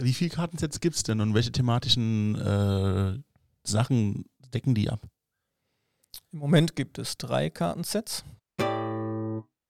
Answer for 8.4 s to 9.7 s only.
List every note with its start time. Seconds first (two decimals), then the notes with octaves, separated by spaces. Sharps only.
8.59 A2 G4 D5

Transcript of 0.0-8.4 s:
Wie viele Kartensets gibt es denn und welche thematischen äh, Sachen decken die ab? Im Moment gibt es drei Kartensets.